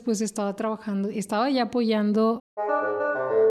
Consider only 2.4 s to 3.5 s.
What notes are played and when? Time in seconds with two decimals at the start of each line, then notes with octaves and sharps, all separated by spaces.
2.57 G#3
2.69 D4
2.81 G#2
3.00 D4
3.15 C3
3.29 A2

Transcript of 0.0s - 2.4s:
pues estaba trabajando, estaba ya apoyando